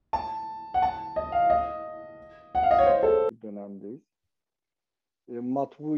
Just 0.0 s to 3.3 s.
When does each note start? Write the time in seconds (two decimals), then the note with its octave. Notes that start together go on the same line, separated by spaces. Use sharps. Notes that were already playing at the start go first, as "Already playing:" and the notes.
0.13 A5
0.74 F#5
0.82 A5
1.16 D#5
1.32 F5
1.50 D#5
2.55 F#5
2.63 F5
2.71 D#5
2.78 C#5
2.86 C5
3.03 A4